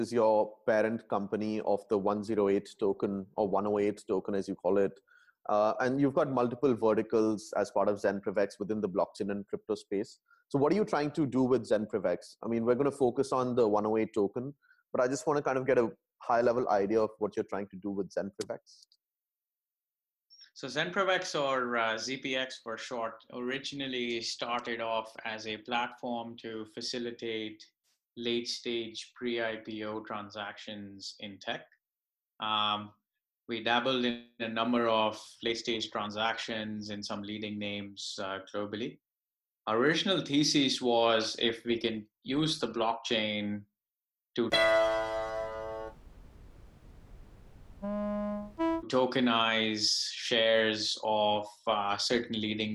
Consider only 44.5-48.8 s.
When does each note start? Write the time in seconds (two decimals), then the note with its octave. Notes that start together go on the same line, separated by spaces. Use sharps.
44.52 A2 E5
47.83 G#3
48.59 E4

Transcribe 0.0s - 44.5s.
is your parent company of the 108 token or 108 token, as you call it. Uh, and you've got multiple verticals as part of ZenPrivex within the blockchain and crypto space. So, what are you trying to do with ZenPrivex? I mean, we're going to focus on the 108 token, but I just want to kind of get a high level idea of what you're trying to do with ZenPrivex. So, ZenPrivex or uh, ZPX for short originally started off as a platform to facilitate late stage pre IPO transactions in tech. Um, we dabbled in a number of late stage transactions in some leading names uh, globally. Our original thesis was if we can use the blockchain to